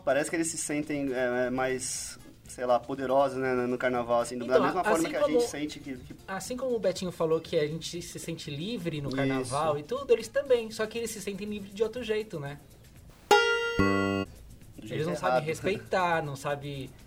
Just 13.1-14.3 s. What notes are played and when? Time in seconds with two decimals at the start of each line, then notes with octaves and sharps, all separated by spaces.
13.31 G#4 A#4 F6 B6 F7
13.79 G2 C#6 B6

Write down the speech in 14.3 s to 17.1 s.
do Eles não errado. sabem respeitar, não sabem.